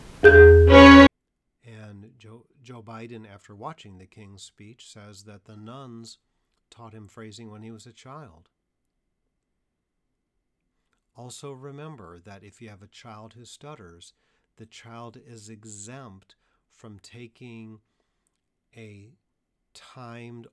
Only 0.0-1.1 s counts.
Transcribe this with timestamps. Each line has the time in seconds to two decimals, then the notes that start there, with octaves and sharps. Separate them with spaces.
0.23 E2 G#4 G6
0.68 C#4 B4 C#5